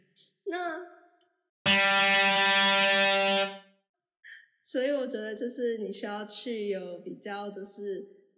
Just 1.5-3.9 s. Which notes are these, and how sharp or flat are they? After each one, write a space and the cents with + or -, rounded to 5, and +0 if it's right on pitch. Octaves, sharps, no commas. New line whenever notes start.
G3 +0